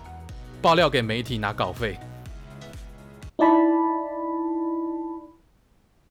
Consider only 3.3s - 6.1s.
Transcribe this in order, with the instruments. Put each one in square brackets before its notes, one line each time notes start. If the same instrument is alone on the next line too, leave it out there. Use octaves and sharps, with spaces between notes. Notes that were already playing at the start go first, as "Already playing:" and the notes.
[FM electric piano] D#4 E4 D5 A5 B5